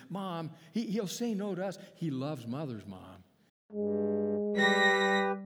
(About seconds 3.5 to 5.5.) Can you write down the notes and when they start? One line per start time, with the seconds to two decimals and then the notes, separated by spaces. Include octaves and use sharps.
3.72 G2 G#3
4.55 G3 G4 B4 A#6 B6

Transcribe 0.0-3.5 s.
Mom, he, he'll say no to us. He loves mothers, Mom.